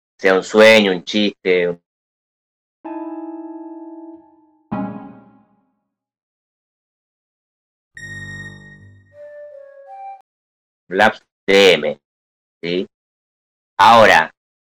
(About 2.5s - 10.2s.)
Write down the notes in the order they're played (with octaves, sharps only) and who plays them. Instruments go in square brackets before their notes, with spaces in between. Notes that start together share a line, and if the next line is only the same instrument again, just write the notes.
[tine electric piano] D#4 E4 G#5 A5
[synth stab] A#2 G3 G#3 C4 C#4
[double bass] G1 [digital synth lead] A#6
[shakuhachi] D5
C#5
G5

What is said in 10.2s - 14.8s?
lapso DM. ¿sí? Ahora,